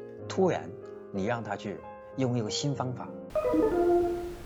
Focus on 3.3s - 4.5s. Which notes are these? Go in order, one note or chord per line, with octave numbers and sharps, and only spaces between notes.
D#5
B4
D#4
A4
F4